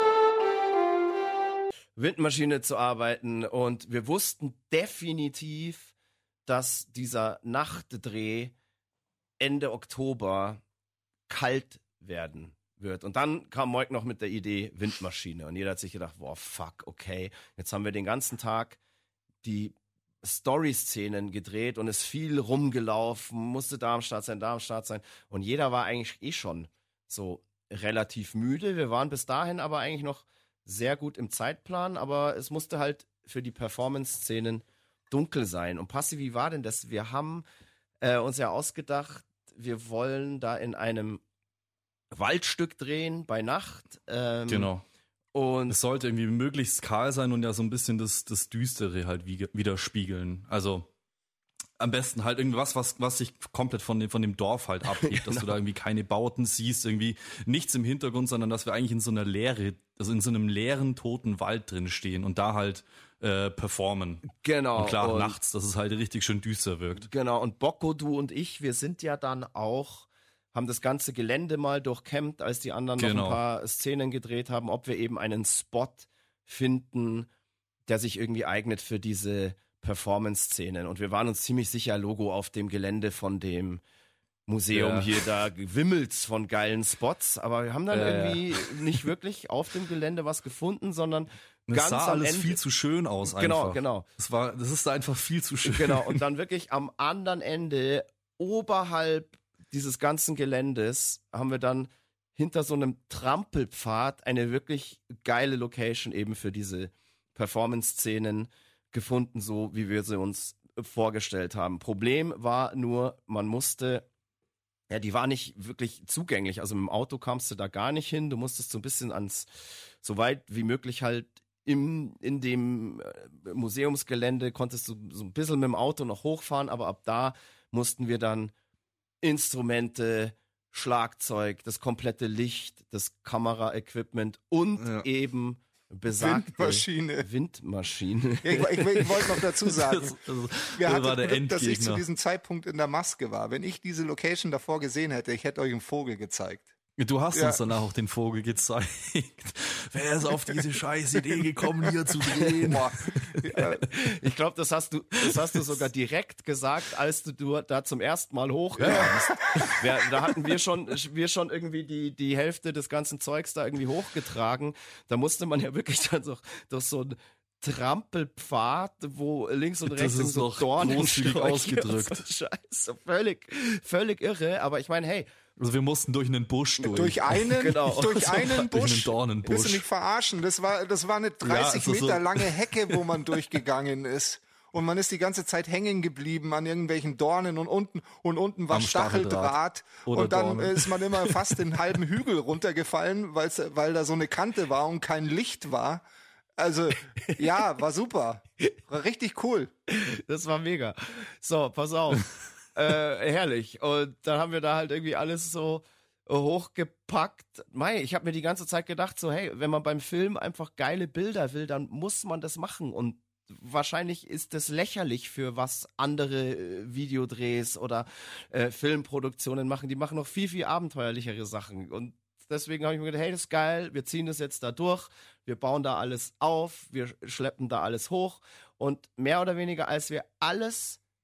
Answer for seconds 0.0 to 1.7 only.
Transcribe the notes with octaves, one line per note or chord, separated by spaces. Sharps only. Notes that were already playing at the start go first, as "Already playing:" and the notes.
Already playing: A4
G4
F4
G4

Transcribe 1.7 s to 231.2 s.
Windmaschine zu arbeiten. Und wir wussten definitiv, dass dieser Nachtdreh Ende Oktober kalt werden wird. Und dann kam Moik noch mit der Idee Windmaschine. Und jeder hat sich gedacht, boah, fuck, okay. Jetzt haben wir den ganzen Tag die Story-Szenen gedreht und ist viel rumgelaufen, musste da am Start sein, da am Start sein. Und jeder war eigentlich eh schon so relativ müde. Wir waren bis dahin aber eigentlich noch sehr gut im Zeitplan, aber es musste halt für die Performance-Szenen dunkel sein. Und Passi, wie war denn das? Wir haben äh, uns ja ausgedacht, wir wollen da in einem Waldstück drehen bei Nacht. Ähm, Genau. Und Es sollte irgendwie möglichst kahl sein und ja so ein bisschen das, das Düstere halt widerspiegeln. Also am besten halt irgendwas, was, was sich komplett von dem, von dem Dorf halt abhebt, dass du da irgendwie keine Bauten siehst, irgendwie nichts im Hintergrund, sondern dass wir eigentlich in so einer Leere, also in so einem leeren, toten Wald drin stehen und da halt äh, performen. genau. Und klar, und, nachts, dass es halt richtig schön düster wirkt. Genau, und Bocco, du und ich, wir sind ja dann auch, haben das ganze Gelände mal durchkämmt, als die anderen noch Genau. ein paar Szenen gedreht haben, ob wir eben einen Spot finden, der sich irgendwie eignet für diese Performance-Szenen. Und wir waren uns ziemlich sicher, Logo auf dem Gelände von dem Museum Ja. hier, da wimmelt's von geilen Spots, aber wir haben dann Ja, ja. irgendwie nicht wirklich auf dem Gelände was gefunden, sondern Es ganz sah alles Ende. viel zu schön aus einfach. Genau, genau. Das war, das ist einfach viel zu schön. Genau, und dann wirklich am anderen Ende, oberhalb dieses ganzen Geländes, haben wir dann hinter so einem Trampelpfad eine wirklich geile Location eben für diese Performance-Szenen gefunden, so wie wir sie uns vorgestellt haben. Problem war nur, man musste, ja, die war nicht wirklich zugänglich. Also mit dem Auto kamst du da gar nicht hin. Du musstest so ein bisschen ans, so weit wie möglich halt im, in dem äh, Museumsgelände konntest du so ein bisschen mit dem Auto noch hochfahren, aber ab da mussten wir dann Instrumente, Schlagzeug, das komplette Licht, das Kameraequipment und Ja. eben besagte Windmaschine. Windmaschine. Ich, ich, ich wollte noch dazu sagen, Das, also, wir das hatten war der Glück, dass ich zu diesem Zeitpunkt in der Maske war. Wenn ich diese Location davor gesehen hätte, ich hätte euch einen Vogel gezeigt. Du hast Ja. uns danach auch den Vogel gezeigt. Wer ist auf diese scheiß Idee gekommen, hier zu drehen? Ja, Ich glaube, das hast du, das hast du sogar direkt gesagt, als du, du da zum ersten Mal hochkamst. Wir, da hatten wir schon, wir schon irgendwie die, die Hälfte des ganzen Zeugs da irgendwie hochgetragen. Da musste man ja wirklich dann so, durch so ein Trampelpfad, wo links und Das rechts so großzügig ausgedrückt. und So Scheiße, völlig, völlig irre. Aber ich meine, hey, Also wir mussten durch einen Busch durch. durch einen, Genau. durch einen Durch Busch. einen Dornenbusch. Willst du mich verarschen? Das war, das war eine 30 also so- Meter lange Hecke, wo man durchgegangen ist. Und man ist die ganze Zeit hängen geblieben an irgendwelchen Dornen und unten, und unten war Am Stacheldraht. Stacheldraht. Oder Und dann Dornen. ist man immer fast den halben Hügel runtergefallen, weil's, weil da so eine Kante war und kein Licht war. Also, ja, war super. War richtig cool. Das war mega. So, pass auf. Äh, herrlich. Und dann haben wir da halt irgendwie alles so hochgepackt. Mei, ich habe mir die ganze Zeit gedacht, so, hey, wenn man beim Film einfach geile Bilder will, dann muss man das machen. Und wahrscheinlich ist das lächerlich für was andere äh, Videodrehs oder äh, Filmproduktionen machen. Die machen noch viel, viel abenteuerlichere Sachen. Und deswegen habe ich mir gedacht, hey, das ist geil, wir ziehen das jetzt da durch, wir bauen da alles auf, wir schleppen da alles hoch. Und mehr oder weniger, als wir alles